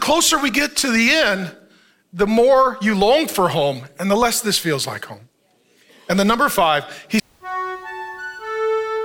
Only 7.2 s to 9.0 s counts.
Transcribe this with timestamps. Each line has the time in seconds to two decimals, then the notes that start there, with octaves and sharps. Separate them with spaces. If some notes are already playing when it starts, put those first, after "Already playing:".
7.43 F#4
7.84 A5
8.18 F#6
8.40 A4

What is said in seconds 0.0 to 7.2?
closer we get to the end, the more you long for home and the less this feels like home. And the number five, he